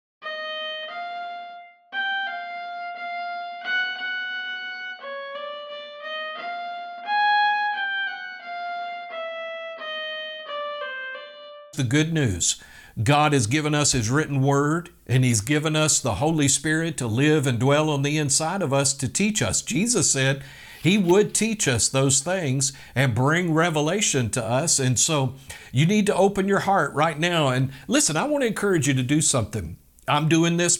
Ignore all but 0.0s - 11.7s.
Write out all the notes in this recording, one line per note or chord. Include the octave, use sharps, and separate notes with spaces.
D#5
F5
G5
F5
F5
F#5
F#5
C#5
D5
D5
D#5
F5
G#5
G5
F#5
F5
E5
D#5
D5
C5
D5